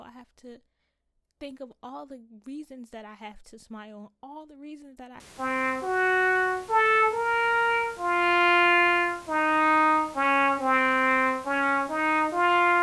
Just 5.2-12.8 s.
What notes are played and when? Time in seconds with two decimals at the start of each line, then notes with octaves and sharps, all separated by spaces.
5.39 C4
5.82 F#4
6.69 A4
7.12 A#4
7.99 F4
9.28 D#4
10.16 C#4
10.59 C4
11.45 C#4
11.88 D#4
12.32 F4